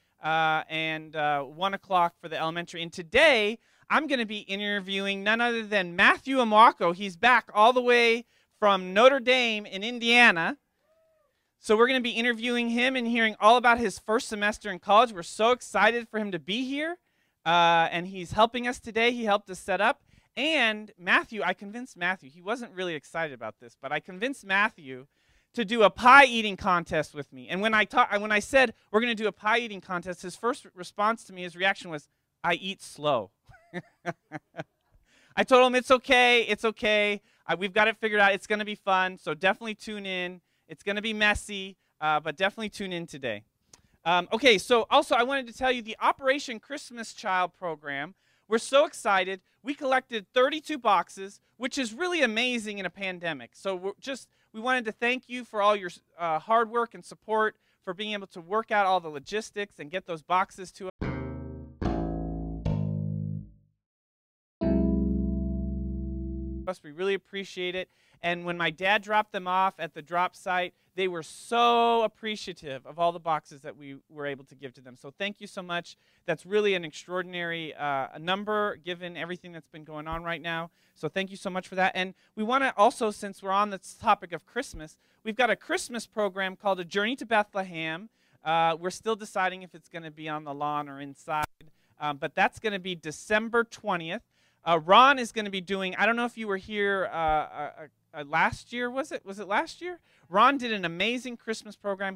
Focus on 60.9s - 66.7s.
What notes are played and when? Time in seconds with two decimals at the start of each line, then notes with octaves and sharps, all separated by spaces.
61.01 D#2 C3
61.82 A1 E2
62.65 G#1
64.61 C2 C3 F#3 G#3 E4